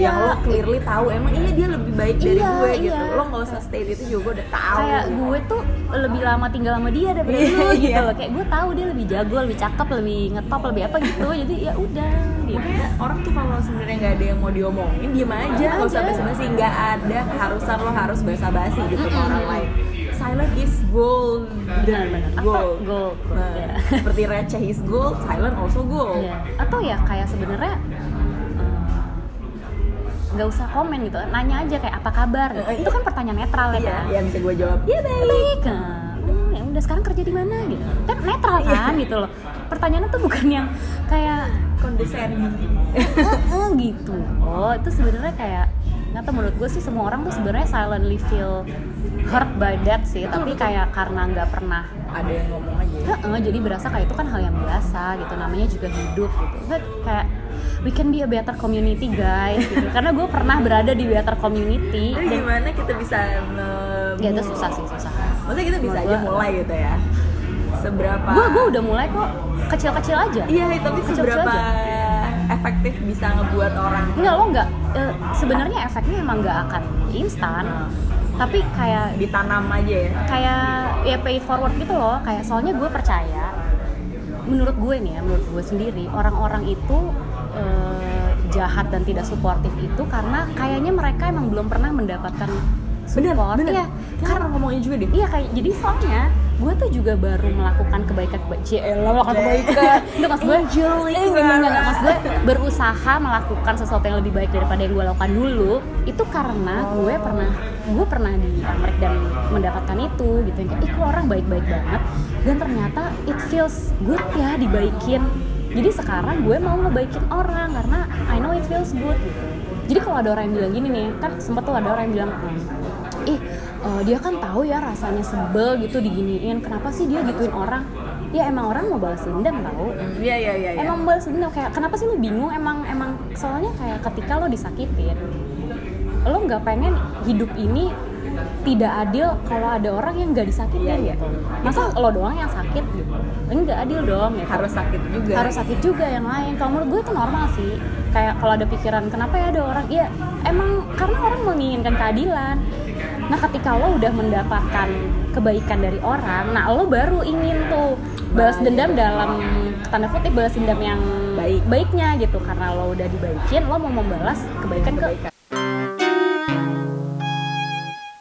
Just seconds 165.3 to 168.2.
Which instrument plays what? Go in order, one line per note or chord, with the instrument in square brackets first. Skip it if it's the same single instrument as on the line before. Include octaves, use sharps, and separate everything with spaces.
[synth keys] C3 C6 [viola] G3
[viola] D#4 [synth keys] F4 F#4 F#5
[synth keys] C#3 E3
[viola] G#5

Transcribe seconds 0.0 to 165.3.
yang lo clearly tahu emang iya dia lebih baik dari Iya, gue gitu iya. lo nggak usah state itu juga gue udah tahu kayak gitu. gue tuh lebih lama tinggal sama dia daripada Iya, lu gitu iya. loh kayak gue tahu dia lebih jago lebih cakep lebih ngetop lebih apa gitu jadi ya udah gitu Makanya orang tuh kalau sebenarnya nggak ada yang mau diomongin diem aja nggak usah basa-basi nggak ada keharusan lo harus basa-basi gitu ke orang lain silent is gold Benar-benar. Atau gold gold, Nah, ya. Seperti receh is gold silent also gold. Iya. atau ya kayak sebenarnya eh, nggak usah komen gitu nanya aja kayak apa kabar? Gitu. Itu kan pertanyaan netral ya iya kan yang bisa gue jawab. Iya baik baik nah, hmm, ya udah sekarang kerja di mana gitu. Kan netral Iya. kan gitu loh. Pertanyaannya tuh bukan yang kayak condescending "Eh, eh," gitu. Oh itu sebenarnya kayak nggak tahu menurut gue sih semua orang tuh sebenarnya silently feel hurt by that sih tapi kayak karena nggak pernah ada yang ngomong aja ya. Heeh, jadi berasa kayak itu kan hal yang biasa gitu namanya juga hidup gitu. But kayak we can be a better community guys gitu. Karena gue pernah berada di better community Jadi dan gimana kita bisa nge- ya itu susah sih susah. Maksudnya kita bisa Menurut aja gua- mulai gitu ya? Seberapa gue gue udah mulai kok kecil-kecil aja. Iya tapi Kecil-kecil seberapa aja. efektif bisa ngebuat orang? Enggak lo nggak eh, sebenarnya efeknya emang nggak akan instan tapi kayak ditanam aja ya? kayak ya pay forward gitu loh. Kayak soalnya gue percaya menurut gue nih ya menurut gue sendiri orang-orang itu eh, jahat dan tidak suportif itu karena kayaknya mereka emang belum pernah mendapatkan support. bener. ya Kayak orang ngomongnya juga deh. Iya kayak jadi soalnya gue tuh juga baru melakukan kebaikan kebaikan melakukan kebaikan. Nggak mas gue eh, enggak, enggak, enggak, mas gue berusaha melakukan sesuatu yang lebih baik daripada yang gue lakukan dulu itu karena gue pernah gue pernah di Amerika dan mendapatkan itu gitu. Yang kayak ih orang baik-baik banget? Dan ternyata it feels good ya dibaikin. Jadi sekarang gue mau ngebaikin orang karena I know it feels good gitu. Jadi kalau ada orang yang bilang gini nih kan sempet tuh ada orang yang bilang ih eh, dia kan tahu ya rasanya sebel gitu diginiin. Kenapa sih dia gituin orang? Ya emang orang mau balas dendam tau. Iya iya iya iya. emang balas dendam kayak kenapa sih lu bingung? Emang emang soalnya kayak ketika lo disakitin lo nggak pengen hidup ini tidak adil kalau ada orang yang nggak disakitin Iya, iya. gitu. Masa lo doang yang sakit? Gitu enggak adil dong gitu. Harus sakit juga. Harus sakit juga yang lain. Kalau menurut gue itu normal sih. Kayak kalau ada pikiran kenapa ya ada orang? Ya emang karena orang menginginkan keadilan nah ketika lo udah mendapatkan kebaikan dari orang nah lo baru ingin tuh balas dendam dalam tanda kutip balas dendam yang Baik. baiknya gitu karena lo udah dibaikin lo mau membalas kebaikan, ke Kebaikan.